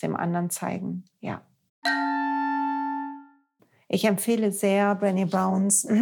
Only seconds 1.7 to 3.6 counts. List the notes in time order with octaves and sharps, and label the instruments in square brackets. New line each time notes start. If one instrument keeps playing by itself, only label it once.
[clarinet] C#4 [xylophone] F5 G6 A#6 [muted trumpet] A5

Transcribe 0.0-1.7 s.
dem anderen zeigen? Ja.